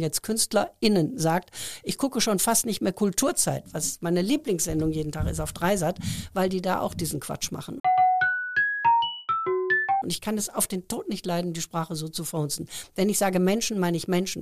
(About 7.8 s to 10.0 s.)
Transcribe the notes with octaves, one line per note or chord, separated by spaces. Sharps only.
F#5
F#5
F#6
G#6
A#5
F#7
E6
F#4
A6
G5